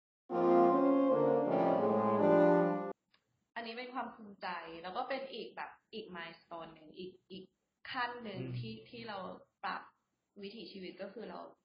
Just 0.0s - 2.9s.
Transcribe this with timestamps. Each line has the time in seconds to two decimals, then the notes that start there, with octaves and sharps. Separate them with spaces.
0.30 G#2 F3 A#3 C4 F4
0.71 C#4 C5
1.11 D3 A#3 D4
1.46 A2 C3 F3 G3 C#4 D#5
1.78 A2 G#3
2.19 F3 G3 D4